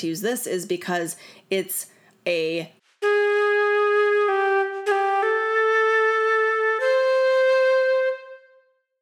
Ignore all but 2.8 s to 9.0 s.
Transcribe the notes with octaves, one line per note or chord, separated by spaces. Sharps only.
G#4
G4
G#4
G4
A4
C5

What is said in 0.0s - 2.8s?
to use this is because it's a